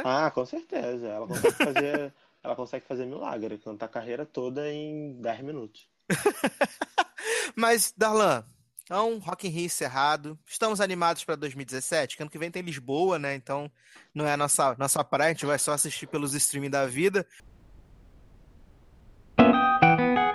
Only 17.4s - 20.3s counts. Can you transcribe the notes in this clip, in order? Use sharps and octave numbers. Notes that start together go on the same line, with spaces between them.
A#3 B3 C#4 F4 E5
G5 D#6
E3 F#5 G5
B3
G#4 F#5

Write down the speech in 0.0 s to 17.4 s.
Ah, com certeza. Ela consegue fazer, ela consegue fazer milagre, cantar a carreira toda em 10 minutos. Mas, Darlan, então, Rock in Rio encerrado. Estamos animados para 2017, que ano que vem tem Lisboa, né? Então, não é a nossa, nossa praia, a gente vai só assistir pelos streaming da vida.